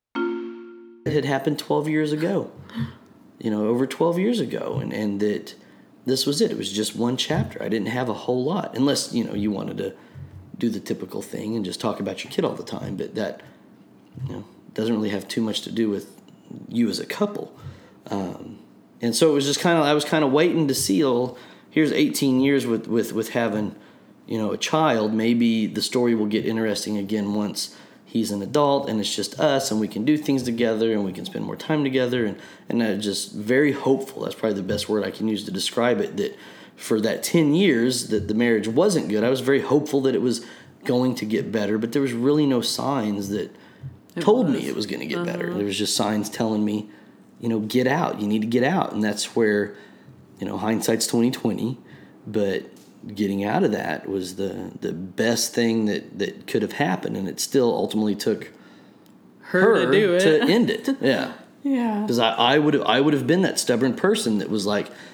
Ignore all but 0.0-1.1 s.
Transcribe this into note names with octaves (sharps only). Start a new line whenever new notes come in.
A#3 C#4 F4